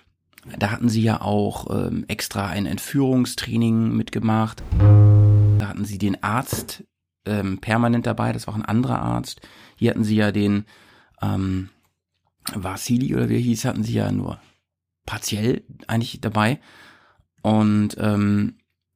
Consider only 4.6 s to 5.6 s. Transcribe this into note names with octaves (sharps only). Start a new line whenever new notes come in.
G2
G#2